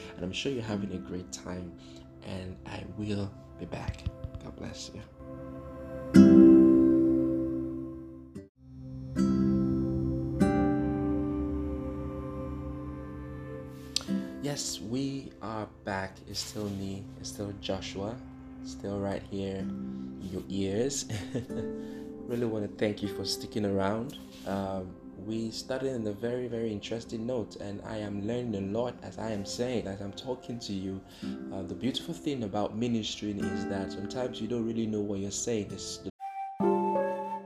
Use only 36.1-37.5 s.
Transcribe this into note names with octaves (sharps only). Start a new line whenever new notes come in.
G5
G3 F4 A5
C#5 D5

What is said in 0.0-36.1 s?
and I'm sure you're having a great time and I will be back. God bless you. Yes, we are back. It's still me, it's still Joshua, still right here in your ears. really want to thank you for sticking around. Um, we started in a very very interesting note and i am learning a lot as i am saying as i'm talking to you. Uh, the beautiful thing about ministering is that sometimes you don't really know what you're saying. It's, the